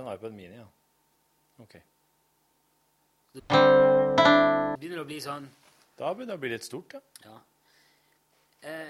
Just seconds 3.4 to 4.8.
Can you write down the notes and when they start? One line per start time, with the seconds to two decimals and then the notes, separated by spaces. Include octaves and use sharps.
3.50 D3 G3 C4
4.18 E4
4.25 D4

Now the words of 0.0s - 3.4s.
en iPad Mini, ja. Ok. Da